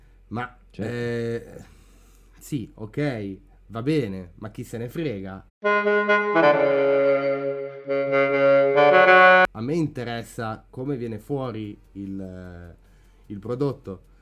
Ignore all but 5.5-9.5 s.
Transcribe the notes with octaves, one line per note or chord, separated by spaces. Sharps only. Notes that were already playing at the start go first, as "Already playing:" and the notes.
G#3
G#3
G#3
E3
D3
C#3
C#3
C#3
C#3
D3
F#3
F#3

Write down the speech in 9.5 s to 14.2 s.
A me interessa come viene fuori il, il prodotto,